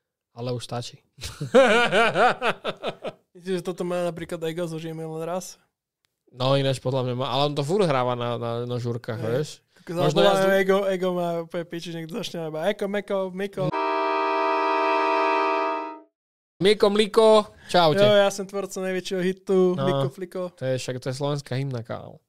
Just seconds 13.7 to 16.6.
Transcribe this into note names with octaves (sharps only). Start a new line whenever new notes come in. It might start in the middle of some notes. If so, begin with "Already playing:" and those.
D#4 E4 G4 G#4 A#4 E5